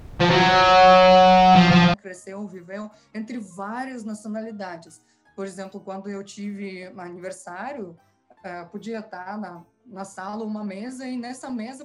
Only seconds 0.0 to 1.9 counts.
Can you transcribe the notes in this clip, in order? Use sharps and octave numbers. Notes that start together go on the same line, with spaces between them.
F3
F#3
F3
F3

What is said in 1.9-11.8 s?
cresceu, viveu entre várias nacionalidades. Por exemplo, quando eu tive aniversário, uh, podia estar na, na sala uma mesa e nessa mesa